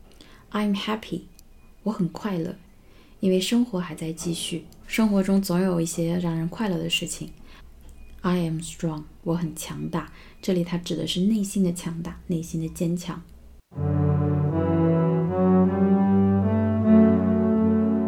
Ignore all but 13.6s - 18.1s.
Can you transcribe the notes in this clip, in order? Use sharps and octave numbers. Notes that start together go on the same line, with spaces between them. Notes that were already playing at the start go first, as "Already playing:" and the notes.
F#2 D3
F#2 E3
F#2 F#3
G3
G2
A3
F#2 A3
A3
F#2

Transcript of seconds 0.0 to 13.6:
I'm happy. 我很快乐，因为生活还在继续。生活中总有一些让人快乐的事情。I am strong，我很强大。这里它指的是内心的强大，内心的坚强。